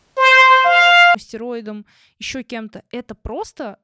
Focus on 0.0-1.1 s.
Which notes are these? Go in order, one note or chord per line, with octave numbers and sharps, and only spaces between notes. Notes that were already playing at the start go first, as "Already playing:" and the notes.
C5
F5